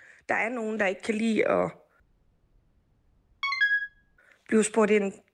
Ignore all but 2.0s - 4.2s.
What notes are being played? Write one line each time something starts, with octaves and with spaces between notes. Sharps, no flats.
C#6
C7
G#6